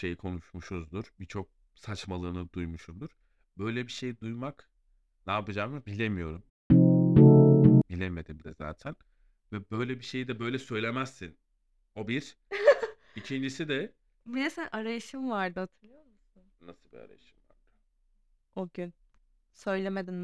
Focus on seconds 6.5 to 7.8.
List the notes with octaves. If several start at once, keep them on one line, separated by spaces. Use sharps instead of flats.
C3 F3 C4 D#4
C#3 A3 D#4 F#4 A4
C3 F#3 A3 D#4